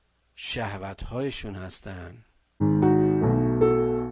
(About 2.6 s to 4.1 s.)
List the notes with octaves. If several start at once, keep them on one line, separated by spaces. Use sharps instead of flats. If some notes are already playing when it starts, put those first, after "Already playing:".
Already playing: G#1 G#2 D#3 G#3
D#4 F#4
B1 B2 A3
F#4 A4